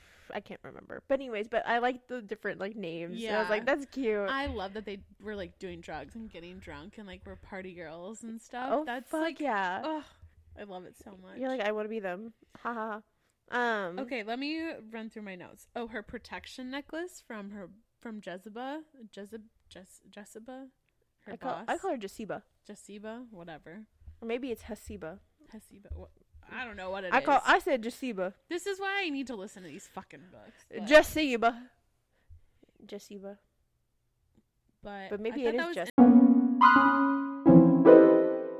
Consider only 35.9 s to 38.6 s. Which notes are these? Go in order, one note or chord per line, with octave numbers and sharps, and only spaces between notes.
A#3 B3 C#4
B5 C6 D#6 F6 F#6
C#4
E3 F3 C4 C#4 E4
E4 G4 A4 B4 C5 D#5